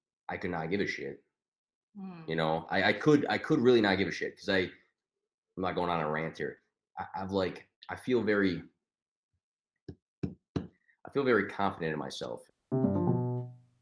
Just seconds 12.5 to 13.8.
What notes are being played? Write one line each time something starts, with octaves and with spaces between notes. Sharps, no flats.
C3
G2
F3
B2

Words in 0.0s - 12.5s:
I could not give a shit. Hmm. You know, I, I could I could really not give a shit because I I'm not going on a rant here. I, I've like I feel very I feel very confident in myself.